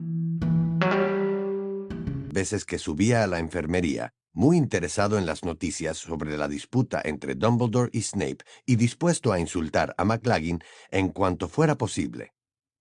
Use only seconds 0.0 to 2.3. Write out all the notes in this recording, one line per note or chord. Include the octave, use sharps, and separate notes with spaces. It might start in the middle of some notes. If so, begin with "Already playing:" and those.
Already playing: E3
E3
F#3
G3
E3
C#3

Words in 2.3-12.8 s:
veces que subía a la enfermería, muy interesado en las noticias sobre la disputa entre Dumbledore y Snape y dispuesto a insultar a McLagin en cuanto fuera posible.